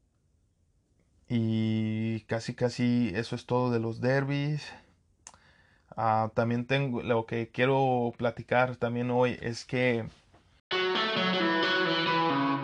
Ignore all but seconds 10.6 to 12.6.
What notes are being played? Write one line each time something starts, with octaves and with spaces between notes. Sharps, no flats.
F#3
A3
F#3
F#3
E3
F#3
E3
E3
C#3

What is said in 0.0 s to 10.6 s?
Y casi casi eso es todo de los derbis. Ah, también tengo lo que quiero platicar también hoy es que